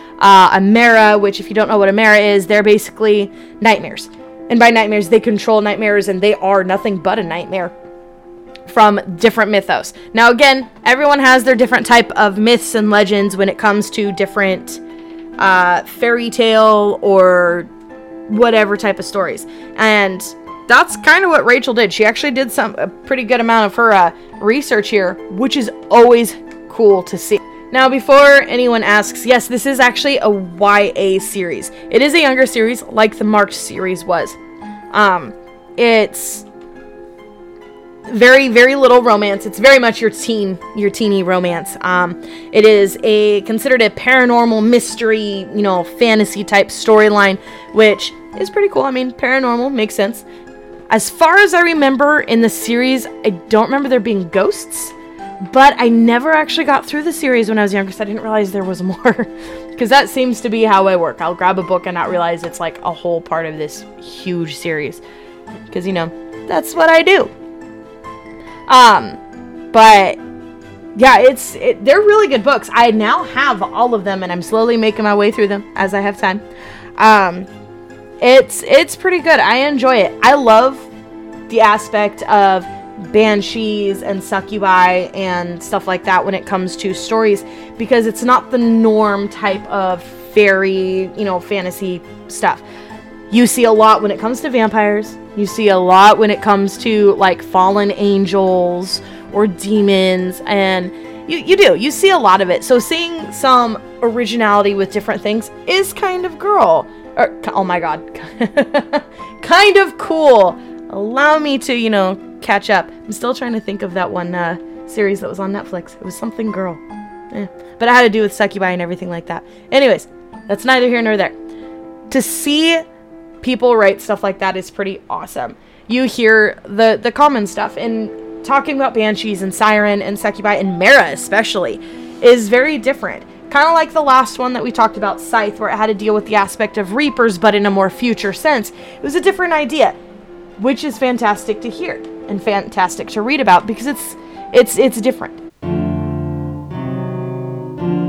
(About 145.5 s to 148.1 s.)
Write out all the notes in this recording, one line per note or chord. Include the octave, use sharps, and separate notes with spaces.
F2 D3 F3 A3 D4
C3 D#3 F#3
D3 F3 A#3 D4